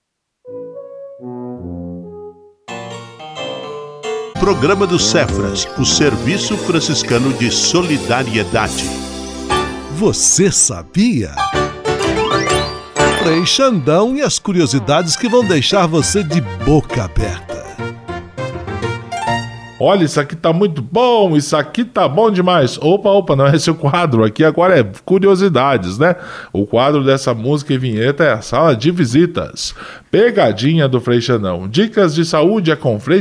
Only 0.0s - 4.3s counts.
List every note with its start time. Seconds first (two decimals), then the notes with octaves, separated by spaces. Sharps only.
0.46 A1 B4
0.75 C#5
1.21 B2
1.58 F2
2.04 G#4
2.68 A#2 F#3 B4 A5
2.91 A#4 A#5 C#6
3.20 D#3
3.36 C2 C#3 D4 C5 E5
3.63 D3
4.03 A#3 F#4 A4 B4 F5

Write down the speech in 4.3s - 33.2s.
programa do Cefras, o Serviço Franciscano de Solidariedade. Você sabia? Frei Xandão e as curiosidades que vão deixar você de boca aberta. Olha, isso aqui tá muito bom, isso aqui tá bom demais. Opa, opa, não é o quadro. Aqui agora é curiosidades, né? O quadro dessa música e vinheta é a sala de visitas. Pegadinha do Frei Xandão. Dicas de saúde é com Frei